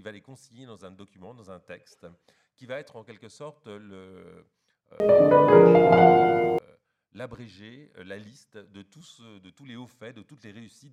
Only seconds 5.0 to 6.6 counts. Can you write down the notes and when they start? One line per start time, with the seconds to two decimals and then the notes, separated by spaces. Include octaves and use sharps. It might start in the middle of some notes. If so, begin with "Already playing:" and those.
Already playing: G#3 D#5
5.09 D5
5.20 D3
5.31 B4
5.48 G#4
5.52 F3 A#4
5.75 F5
5.86 F3
5.92 F5
5.97 F#5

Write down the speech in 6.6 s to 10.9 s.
l'abrégé, euh, la liste de tous, de tous les hauts faits, de toutes les réussites,